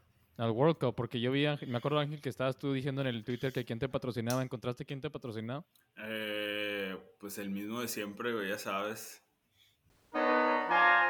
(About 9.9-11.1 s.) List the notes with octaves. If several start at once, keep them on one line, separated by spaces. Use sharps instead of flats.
B3 D4 D#4 A#4 B4 C#5
F3 C5 D5 F5 G#5 A#5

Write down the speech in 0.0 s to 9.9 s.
al World Cup? Porque yo vi, Ángel- me acuerdo, Ángel, que estabas tú diciendo en el Twitter que quién te patrocinaba. ¿Encontraste quién te patrocinaba? Eh, pues el mismo de siempre, güey, ya sabes.